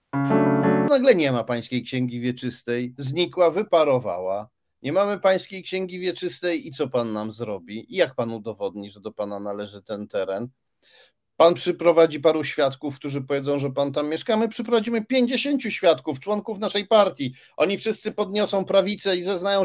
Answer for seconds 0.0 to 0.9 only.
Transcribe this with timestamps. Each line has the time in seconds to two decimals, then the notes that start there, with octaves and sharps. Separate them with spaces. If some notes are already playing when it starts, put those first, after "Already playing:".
0.13 C#3
0.30 F#3 A3 D4
0.46 C#3
0.63 F#3 A3 D4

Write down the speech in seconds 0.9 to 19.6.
nagle nie ma pańskiej księgi wieczystej, znikła, wyparowała. Nie mamy pańskiej księgi wieczystej i co pan nam zrobi? I jak pan udowodni, że do pana należy ten teren? Pan przyprowadzi paru świadków, którzy powiedzą, że pan tam mieszka. My przyprowadzimy 50 świadków, członków naszej partii. Oni wszyscy podniosą prawicę i zeznają,